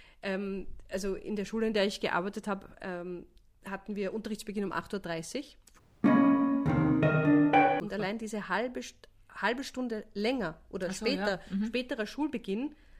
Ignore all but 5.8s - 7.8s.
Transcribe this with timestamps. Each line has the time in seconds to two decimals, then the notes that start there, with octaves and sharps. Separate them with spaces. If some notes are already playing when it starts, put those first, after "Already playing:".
6.04 A#3 C#4 D#5 B5
6.66 D#2 C3 D#3
7.02 D#3 A#4 D#5 E5
7.25 D4
7.53 B4 C#5 G5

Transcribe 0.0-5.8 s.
ähm, also in der Schule, in der ich gearbeitet habe, ähm, hatten wir Unterrichtsbeginn um 8.30 Uhr.